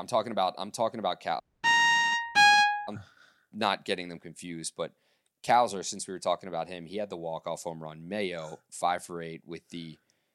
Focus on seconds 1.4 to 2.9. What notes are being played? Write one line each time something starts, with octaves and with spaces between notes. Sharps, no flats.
A#5
G#5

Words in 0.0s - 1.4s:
I'm talking about. I'm talking about Cal.